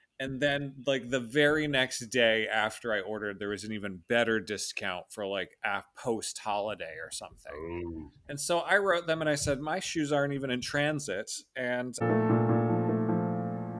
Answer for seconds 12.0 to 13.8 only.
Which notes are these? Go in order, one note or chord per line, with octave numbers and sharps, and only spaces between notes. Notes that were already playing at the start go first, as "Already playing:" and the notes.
Already playing: A#2 F3 A4
A3
A#2
A#2
F3
A3
F3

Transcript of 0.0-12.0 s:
And then, like the very next day after I ordered, there was an even better discount for like a post holiday or something. were. And so I wrote them and I said, My shoes aren't even in transit and